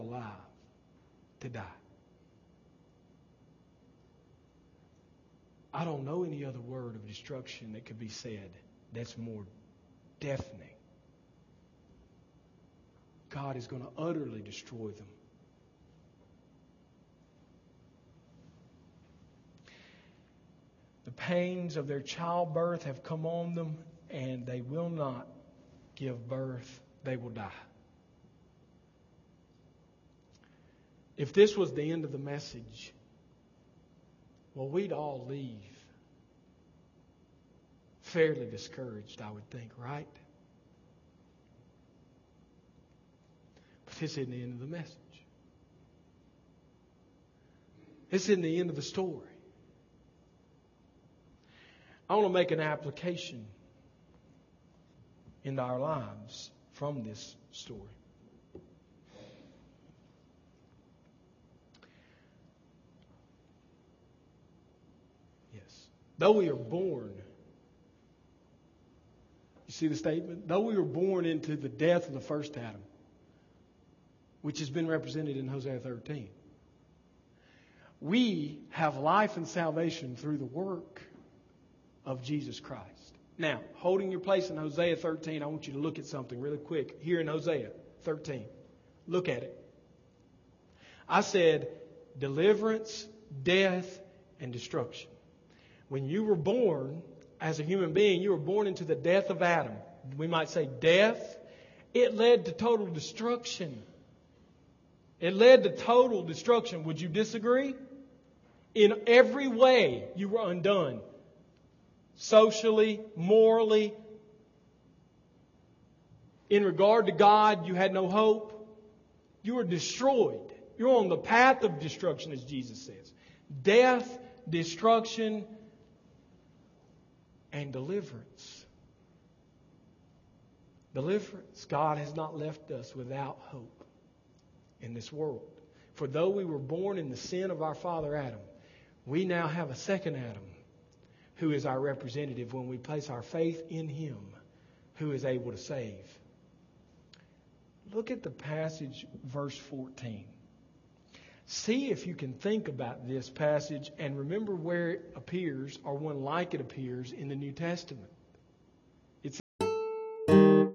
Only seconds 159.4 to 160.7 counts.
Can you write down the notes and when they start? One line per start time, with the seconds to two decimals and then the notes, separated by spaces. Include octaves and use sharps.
159.61 A4
160.28 D#3 G3